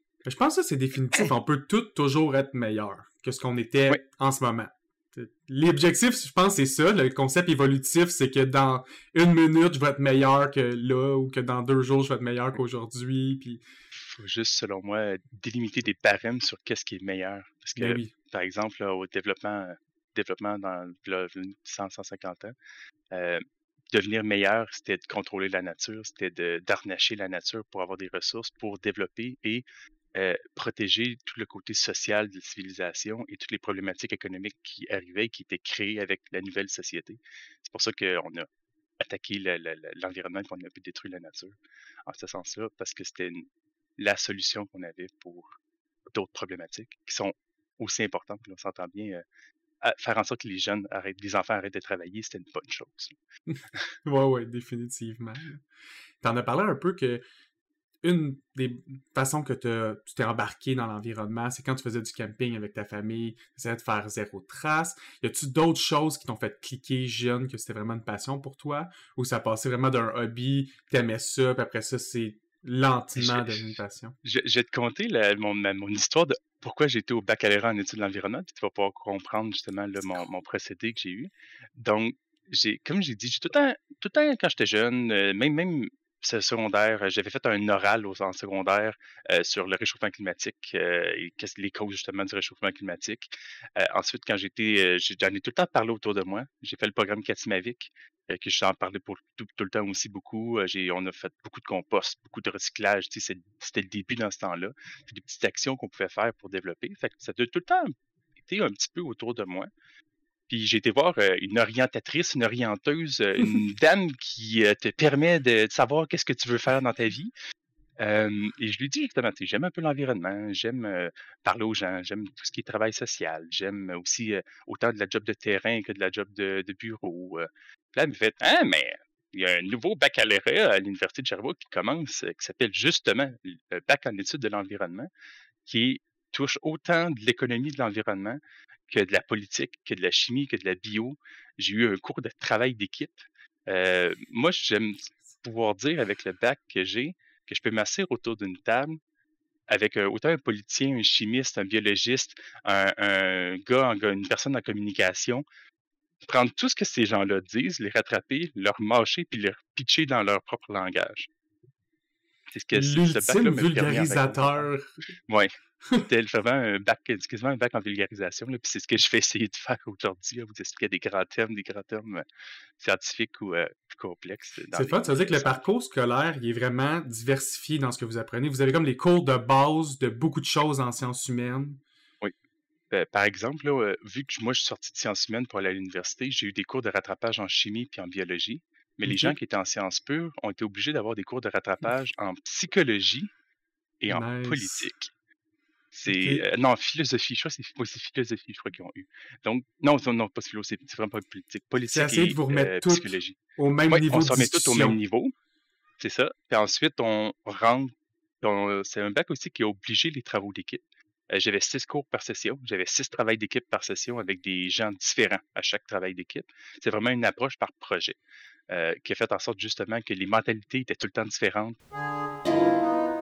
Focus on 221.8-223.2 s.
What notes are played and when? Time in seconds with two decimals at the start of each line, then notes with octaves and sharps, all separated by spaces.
221.92 D3 G#4
222.45 G2 D3 A#3 E4 F4 D#5
222.81 B3 D#4